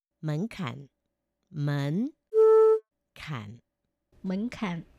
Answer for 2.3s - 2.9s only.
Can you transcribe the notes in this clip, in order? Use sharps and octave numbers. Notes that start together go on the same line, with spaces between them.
A4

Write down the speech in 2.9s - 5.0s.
khản. Mẫn khản.